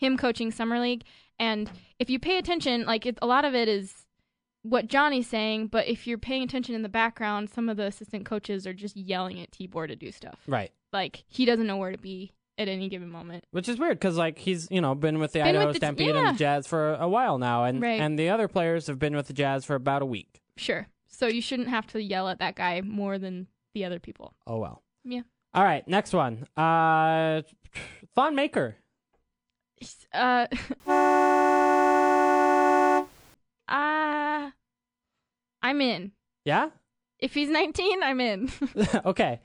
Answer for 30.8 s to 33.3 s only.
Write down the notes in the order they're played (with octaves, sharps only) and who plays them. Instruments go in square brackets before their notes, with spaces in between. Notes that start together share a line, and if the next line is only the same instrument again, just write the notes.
[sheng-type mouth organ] D4 F#4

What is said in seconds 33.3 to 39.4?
uh, I'm in. Yeah. If he's 19, I'm in. okay.